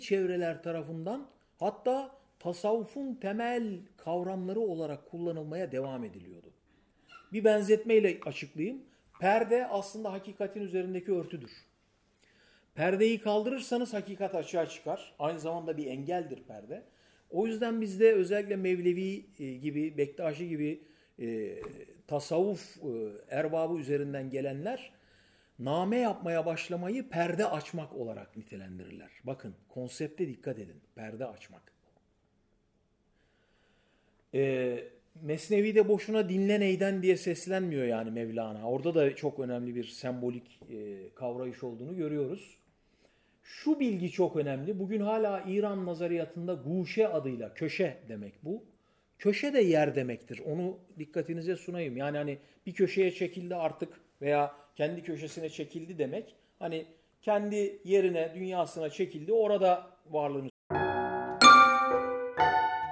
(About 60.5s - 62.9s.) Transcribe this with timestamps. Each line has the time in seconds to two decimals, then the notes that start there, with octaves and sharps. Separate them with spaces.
60.70 B1 G#5
61.41 C4 D6 F6 C#7 D7
61.91 B4
62.37 F#5 A5 A6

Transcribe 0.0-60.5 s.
çevreler tarafından hatta tasavvufun temel kavramları olarak kullanılmaya devam ediliyordu. Bir benzetmeyle açıklayayım. Perde aslında hakikatin üzerindeki örtüdür. Perdeyi kaldırırsanız hakikat açığa çıkar. Aynı zamanda bir engeldir perde. O yüzden bizde özellikle Mevlevi e, gibi, Bektaşi gibi e, tasavvuf e, erbabı üzerinden gelenler name yapmaya başlamayı perde açmak olarak nitelendirirler. Bakın konsepte dikkat edin. Perde açmak. E, Mesnevi'de boşuna dinle neyden diye seslenmiyor yani Mevlana. Orada da çok önemli bir sembolik e, kavrayış olduğunu görüyoruz. Şu bilgi çok önemli. Bugün hala İran nazariyatında guşe adıyla köşe demek bu. Köşe de yer demektir. Onu dikkatinize sunayım. Yani hani bir köşeye çekildi artık veya kendi köşesine çekildi demek. Hani kendi yerine, dünyasına çekildi. Orada varlığını